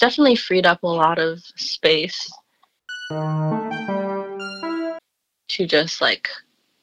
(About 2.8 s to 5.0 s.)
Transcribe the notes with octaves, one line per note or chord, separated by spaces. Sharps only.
F#6
D#3
A3
G5
G3
F6
E4